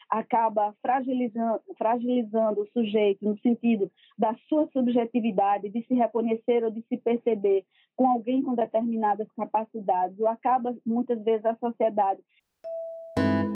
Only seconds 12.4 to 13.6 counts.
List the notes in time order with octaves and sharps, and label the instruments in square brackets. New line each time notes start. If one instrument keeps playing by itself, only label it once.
[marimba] E5
[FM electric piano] G2 C4 D#4 [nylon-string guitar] E3 [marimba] G#3 A4